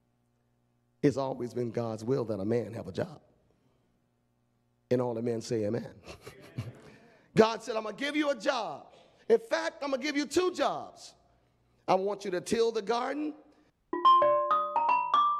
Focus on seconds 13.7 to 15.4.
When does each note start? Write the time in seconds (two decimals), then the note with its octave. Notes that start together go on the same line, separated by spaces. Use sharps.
13.93 F4
14.05 C6
14.22 D5
14.51 D#6
14.76 A#5
14.89 B5
15.14 D6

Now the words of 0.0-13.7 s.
It's always been God's will that a man have a job. And all the men say amen. God said, I'm going to give you a job. In fact, I'm going to give you two jobs. I want you to till the garden